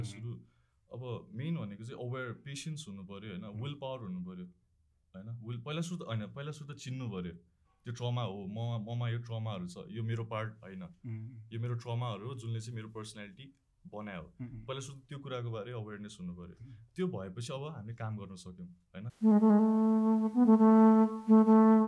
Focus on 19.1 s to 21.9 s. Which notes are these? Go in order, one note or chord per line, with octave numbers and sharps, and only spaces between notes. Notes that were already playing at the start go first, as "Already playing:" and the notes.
A3
G#3
A3
G#3
A3
B3
A3
A3
A3
A3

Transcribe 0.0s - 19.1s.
सुरु अब मेन भनेको चाहिँ अवेर पेसेन्स हुनु पऱ्यो होइन विल पावर हुनु पऱ्यो होइन। विल पहिला सुरु त होइन पहिला सुरु त चिन्नु पऱ्यो त्यो ट्रमा हो म ममा यो ट्रमाहरू छ यो मेरो पार्ट होइन। यो मेरो ट्रमाहरू हो जुनले चाहिँ मेरो पर्सनालिटी बनायो। पहिला सुरु त्यो कुराको बारे अवेरनेस हुनु पऱ्यो त्यो भएपछि अब हामीले काम गर्न सक्यौँ होइन?